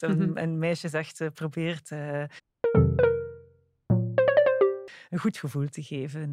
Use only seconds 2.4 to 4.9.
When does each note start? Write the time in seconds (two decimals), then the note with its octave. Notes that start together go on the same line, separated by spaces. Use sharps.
2.64 A#4
2.75 F2 C3 D#3 F#3 A4
2.99 B4
3.03 A#4
3.90 A#2 F#3
4.18 C5
4.28 C#5
4.37 D5
4.46 C5
4.61 G4